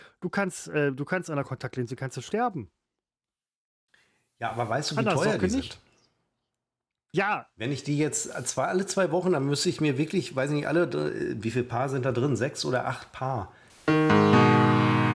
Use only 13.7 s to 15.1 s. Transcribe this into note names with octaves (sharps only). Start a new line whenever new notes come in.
D#3
G#2
B2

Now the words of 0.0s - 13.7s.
du kannst, äh, du kannst an der Kontaktlinse kannst du sterben. Ja, aber weißt du, wie Anders teuer die sind? Nicht. Ja. Wenn ich die jetzt zwei, alle zwei Wochen, dann müsste ich mir wirklich, weiß nicht, alle, wie viele Paar sind da drin? Sechs oder acht Paar